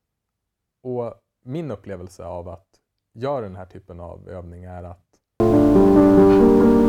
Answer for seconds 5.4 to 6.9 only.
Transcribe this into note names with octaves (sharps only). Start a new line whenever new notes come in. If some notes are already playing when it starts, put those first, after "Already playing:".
Already playing: A2 F4
D4
G3
D4
G3
A#3
A#3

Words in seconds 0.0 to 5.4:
Och min upplevelse av att göra den här typen av övning är att